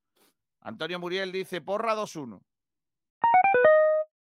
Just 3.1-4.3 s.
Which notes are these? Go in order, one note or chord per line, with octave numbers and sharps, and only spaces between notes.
A#5
F#5
G5
B4
D#5